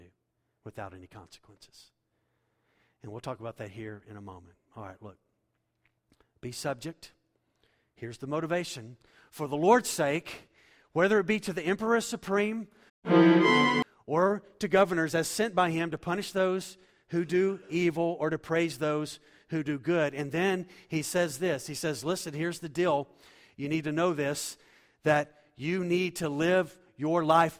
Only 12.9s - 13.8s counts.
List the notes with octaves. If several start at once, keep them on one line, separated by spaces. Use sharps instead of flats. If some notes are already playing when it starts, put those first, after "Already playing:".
D#3 F3 F#3 E4
D3 B3 A4 B5 C6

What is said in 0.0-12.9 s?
do without any consequences. And we'll talk about that here in a moment. All right, look. Be subject. Here's the motivation. For the Lord's sake, whether it be to the emperor supreme